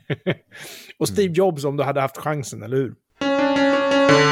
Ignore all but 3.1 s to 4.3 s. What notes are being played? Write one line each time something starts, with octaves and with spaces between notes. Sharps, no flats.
C#4
D4
C#4
C#4
C#4
D3